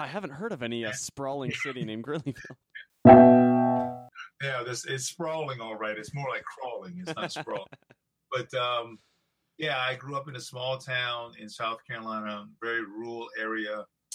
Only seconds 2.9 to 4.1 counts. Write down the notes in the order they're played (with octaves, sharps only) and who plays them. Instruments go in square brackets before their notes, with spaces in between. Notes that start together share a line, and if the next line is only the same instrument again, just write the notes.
[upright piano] B2 E5 G5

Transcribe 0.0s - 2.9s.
I haven't heard of any uh, sprawling city named Greenville.